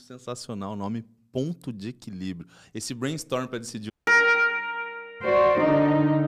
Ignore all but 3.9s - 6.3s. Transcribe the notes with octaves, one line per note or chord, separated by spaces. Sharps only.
A#4
F#4 C5 D5
D3 D#4